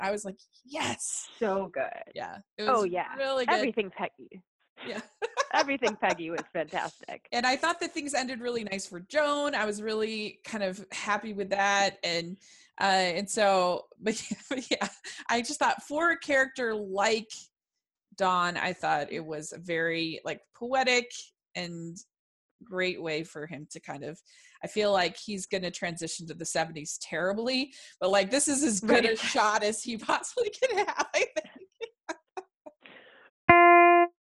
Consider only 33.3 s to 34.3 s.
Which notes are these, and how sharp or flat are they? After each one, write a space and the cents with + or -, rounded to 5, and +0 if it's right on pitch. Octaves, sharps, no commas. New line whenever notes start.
F4 -10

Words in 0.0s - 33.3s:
I was like, yes, So good. yeah, it was Oh yeah. really good. Everything Peggy. Yeah. Everything Peggy was fantastic. and I thought that things ended really nice for Joan. I was really kind of happy with that, and uh, and so, but yeah, but yeah, I just thought for a character like Don, I thought it was a very like poetic and great way for him to kind of. I feel like he's going to transition to the '70s terribly, but like this is as good a shot as he possibly can have. I think.